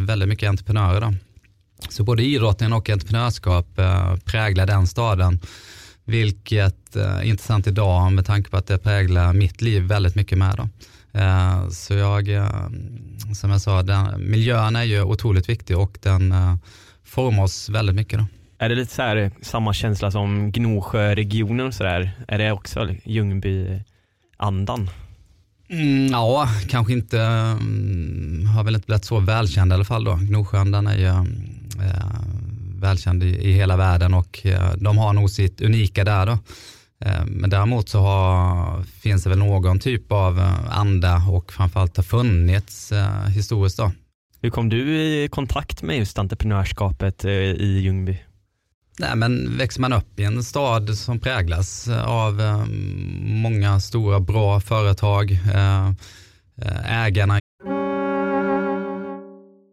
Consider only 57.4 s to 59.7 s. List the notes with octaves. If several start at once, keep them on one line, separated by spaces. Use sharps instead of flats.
G3 C#4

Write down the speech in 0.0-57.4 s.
Väldigt mycket entreprenörer då. Så både idrotten och entreprenörskap eh, präglar den staden, vilket är eh, intressant idag med tanke på att det präglar mitt liv väldigt mycket med. Då. Eh, så jag, som jag sa, den, miljön är ju otroligt viktig och den formar oss väldigt mycket. Då. Är det lite så här, samma känsla som Gnosjöregionen och sådär? Är det också Ljungby-andan? Mm, ja, kanske inte, mm, har väl inte blivit så välkänd i alla fall då. Den är ju eh, välkänd i, i, hela världen och eh, de har nog sitt unika där då. Eh, men däremot så har, finns det väl någon typ av eh, anda och framförallt har funnits eh, historiskt då. Hur kom du i kontakt med just entreprenörskapet eh, i Ljungby? Nej, men växer man upp i en stad som präglas av många stora bra företag, ägarna,